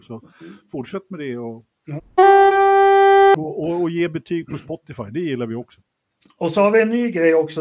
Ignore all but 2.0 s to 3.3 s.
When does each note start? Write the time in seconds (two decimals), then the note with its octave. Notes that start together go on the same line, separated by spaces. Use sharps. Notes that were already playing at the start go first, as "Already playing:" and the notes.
2.18 F#4
2.23 G4
2.51 G4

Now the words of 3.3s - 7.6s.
och, och, och ge betyg på Spotify, det gillar vi också. Och så har vi en ny grej också.